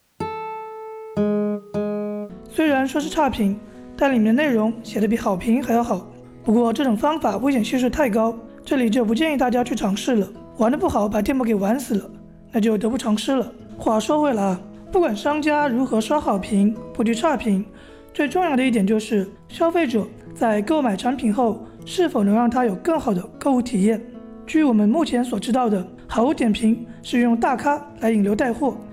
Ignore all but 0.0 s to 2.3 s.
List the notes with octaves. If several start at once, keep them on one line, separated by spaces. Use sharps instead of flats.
A4
G#3
G#3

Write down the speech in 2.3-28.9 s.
虽然说是差评，但里面的内容写的比好评还要好。不过这种方法危险系数太高，这里就不建议大家去尝试了。玩的不好，把店铺给玩死了，那就得不偿失了。话说回来啊，不管商家如何刷好评、布局差评，最重要的一点就是消费者在购买产品后是否能让他有更好的购物体验。据我们目前所知道的，好物点评是用大咖来引流带货，